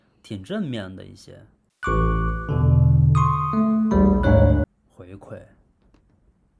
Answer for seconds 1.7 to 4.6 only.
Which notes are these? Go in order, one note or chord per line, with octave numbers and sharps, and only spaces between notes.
A1 C#6 D6 F#6
E2 B2 D3
C6 C#6 D#6
A3
A#1 D#2 G3 B5
D2 G#2 D4 D#4 C#5 F#6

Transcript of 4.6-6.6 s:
回馈。